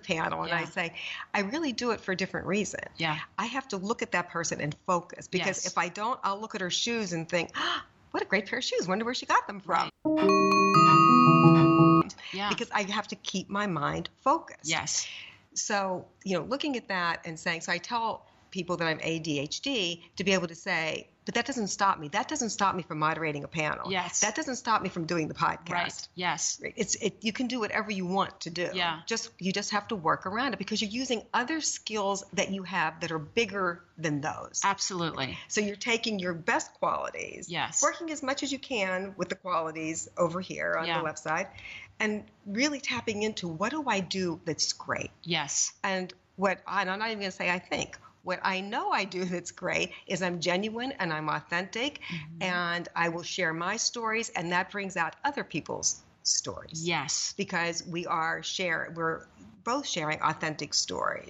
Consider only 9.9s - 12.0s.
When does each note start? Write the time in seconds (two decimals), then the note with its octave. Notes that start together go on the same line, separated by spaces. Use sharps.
10.05 D#4
10.22 G3
10.29 C#6
10.40 G3
10.52 C#6
10.57 G3
10.74 E3 D#6
10.91 E3
11.08 B3
11.26 E3
11.43 E3
11.61 E3
11.78 E3